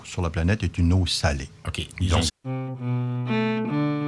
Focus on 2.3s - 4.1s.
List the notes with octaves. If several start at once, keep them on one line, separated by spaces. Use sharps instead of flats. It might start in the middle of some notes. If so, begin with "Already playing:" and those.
C3
B2
A3
D3